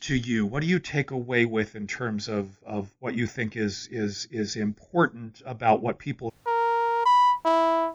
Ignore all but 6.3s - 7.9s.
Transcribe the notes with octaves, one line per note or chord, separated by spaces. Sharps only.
A#4
B5
E4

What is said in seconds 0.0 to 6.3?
to you? What do you take away with in terms of, of what you think is is is important about what people